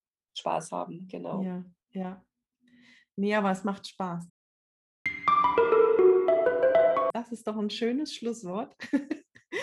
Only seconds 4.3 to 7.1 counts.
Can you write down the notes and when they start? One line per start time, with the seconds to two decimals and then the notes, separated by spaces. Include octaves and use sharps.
5.06 C7
5.28 D6
5.44 B5
5.58 A#4
5.72 A4
5.99 F#4
6.28 E5
6.46 B4
6.63 C5
6.75 E5
6.97 C#6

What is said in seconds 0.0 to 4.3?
Spaß haben, genau. Ja, ja. Nee, aber es macht Spaß.